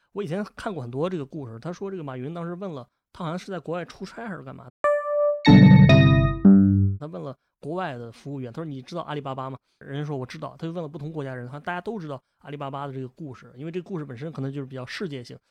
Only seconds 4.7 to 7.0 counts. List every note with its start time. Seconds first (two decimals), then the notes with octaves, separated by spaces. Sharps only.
4.84 D5
5.45 B1 G2 D3 A5 A#6 C#7
5.89 G1 C3 E4 D#6 A#6
6.45 G2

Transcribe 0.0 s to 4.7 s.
我以前看过很多这个故事，他说这个马云当时问了。他好像是在国外出差还是干嘛？